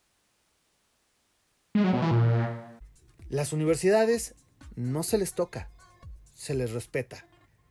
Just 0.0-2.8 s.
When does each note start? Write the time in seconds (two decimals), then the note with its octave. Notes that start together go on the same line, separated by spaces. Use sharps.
1.75 G#3
1.84 F#3
1.93 B2
2.02 E3
2.11 A#2